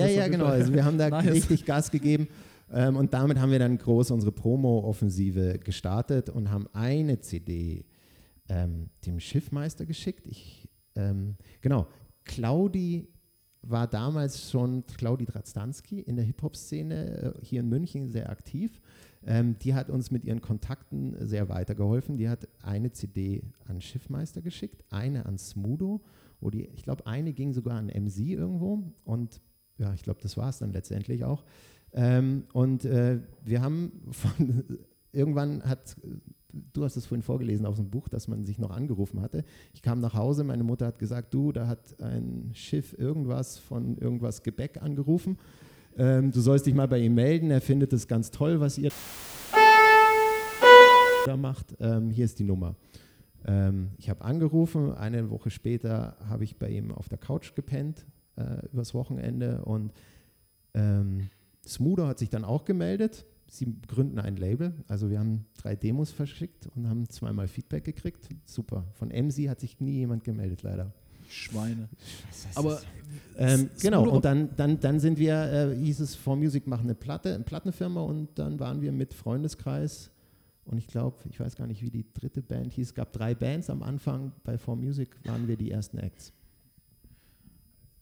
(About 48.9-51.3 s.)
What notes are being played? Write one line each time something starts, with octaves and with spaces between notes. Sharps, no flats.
A4
B4